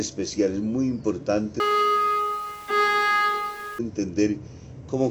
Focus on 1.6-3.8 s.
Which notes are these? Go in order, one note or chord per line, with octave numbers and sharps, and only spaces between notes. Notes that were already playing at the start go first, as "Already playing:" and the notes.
Already playing: G#4
G#4